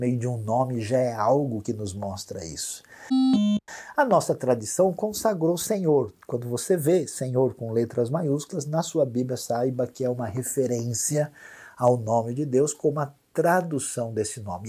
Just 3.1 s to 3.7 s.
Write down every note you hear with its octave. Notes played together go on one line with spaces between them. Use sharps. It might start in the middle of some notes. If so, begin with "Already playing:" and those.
Already playing: C4
G#3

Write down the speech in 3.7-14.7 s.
A nossa tradição consagrou Senhor. Quando você vê Senhor com letras maiúsculas, na sua Bíblia saiba que é uma referência ao nome de Deus como a tradução desse nome.